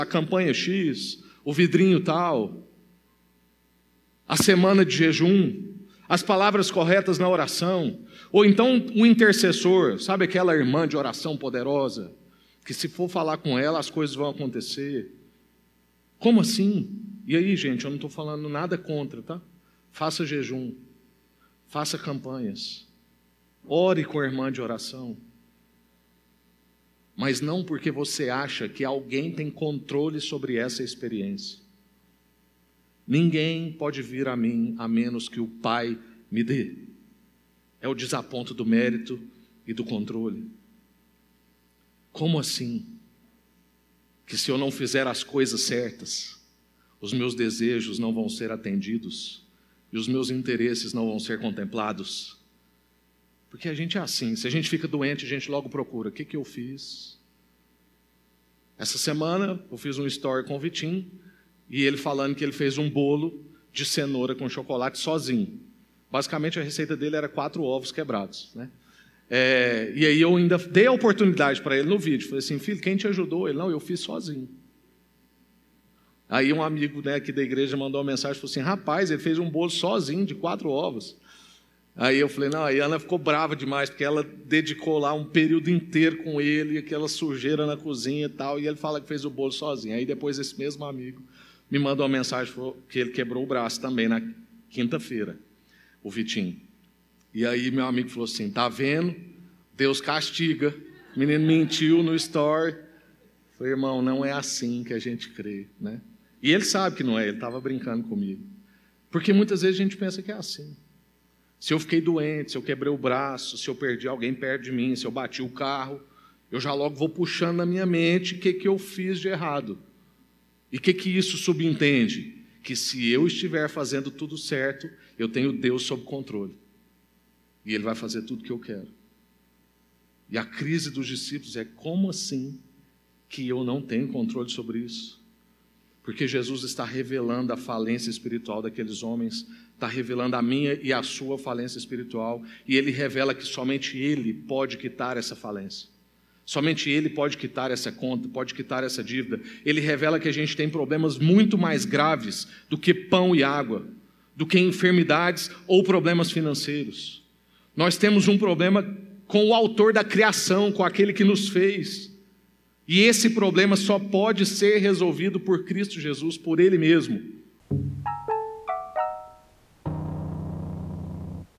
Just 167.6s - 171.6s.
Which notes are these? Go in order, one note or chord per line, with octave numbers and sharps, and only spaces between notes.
D2 G2 C#3
G#5 A#5 E6
A4 G#5 A5
E5 F#5 C#6 D6
D#5 F#5 A#5 E6
D#1 F#2 D#3 F#3